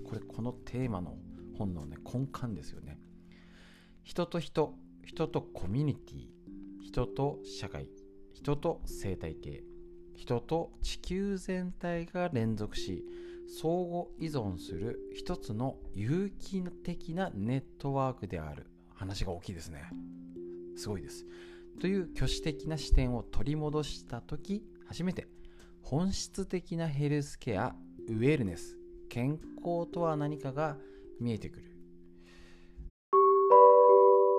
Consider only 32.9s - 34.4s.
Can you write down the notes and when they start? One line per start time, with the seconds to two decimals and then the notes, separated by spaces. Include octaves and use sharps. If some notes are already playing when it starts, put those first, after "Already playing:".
33.13 G4 C#6
33.50 B4 D5 B5
33.89 G4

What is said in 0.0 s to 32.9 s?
これこのテーマの本のね根幹ですよね。人と人人とコミュニティ人と社会人と生態系人と地球全体が連続し相互依存する一つの有機的なネットワークである。話が大きいですね。すごいです。という挙手的な視点を取り戻した時初めて本質的なヘルスケアウェルネス健康とは何かが見えてくる。